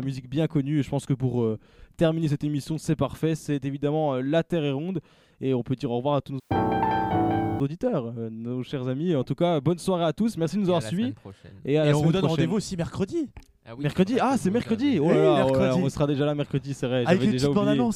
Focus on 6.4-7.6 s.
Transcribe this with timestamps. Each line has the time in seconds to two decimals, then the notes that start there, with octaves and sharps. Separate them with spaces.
6.51 B1 A2 F#3 A3 G5
6.72 G5
6.82 A5
6.91 G5
7.11 A1 G2 E3 A3 F#5
7.31 G5